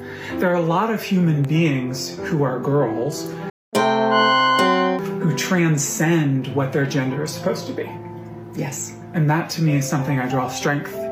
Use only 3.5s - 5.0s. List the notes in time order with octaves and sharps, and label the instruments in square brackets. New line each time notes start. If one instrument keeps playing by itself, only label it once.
[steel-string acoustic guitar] C3 C5 G5 [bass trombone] A3
[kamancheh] C6 F#6
[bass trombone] F#3 [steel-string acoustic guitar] C4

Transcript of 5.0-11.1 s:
who transcend what their gender is supposed to be. Yes, And that to me is something I draw strength